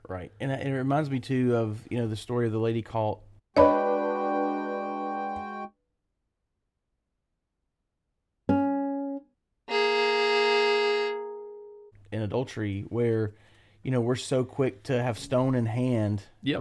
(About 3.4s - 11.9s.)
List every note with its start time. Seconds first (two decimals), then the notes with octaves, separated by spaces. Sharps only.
3.57 G#3 D4 F#4 B4 C#5 D#5 G5 B5
8.49 C#4
9.69 A#3 G#4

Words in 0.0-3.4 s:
Right, and it reminds me too of you know the story of the lady caught